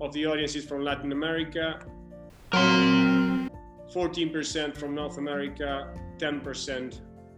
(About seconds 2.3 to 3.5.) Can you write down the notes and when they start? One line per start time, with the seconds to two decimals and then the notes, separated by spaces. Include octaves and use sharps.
2.53 F#3 C4 A#4 C6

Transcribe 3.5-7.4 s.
14% from North America, 10%